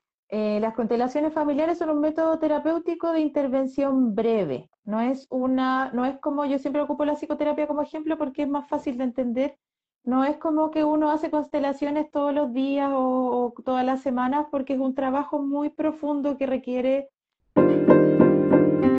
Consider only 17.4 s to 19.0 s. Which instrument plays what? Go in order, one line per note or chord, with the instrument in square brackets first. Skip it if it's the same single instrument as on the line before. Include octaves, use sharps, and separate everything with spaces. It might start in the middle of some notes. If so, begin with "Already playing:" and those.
[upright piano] D#3 G3 D4 F4 C5
D#3 G3 D4 F4 C5
D#3 G3 D4 F4 C5
D#3 G3 D4 F4 C5
C4 G4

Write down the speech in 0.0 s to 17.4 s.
Eh, las constelaciones familiares son un método terapéutico de intervención breve. No es una, no es como yo siempre ocupo la psicoterapia como ejemplo porque es más fácil de entender. No es como que uno hace constelaciones todos los días o, o todas las semanas porque es un trabajo muy profundo que requiere